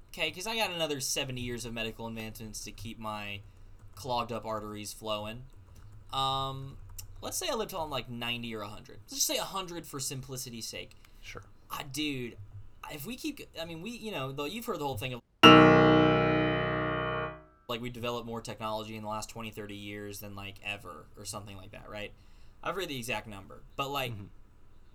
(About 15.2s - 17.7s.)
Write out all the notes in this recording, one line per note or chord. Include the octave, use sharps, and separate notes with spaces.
B1 D#3 E6 E7 F7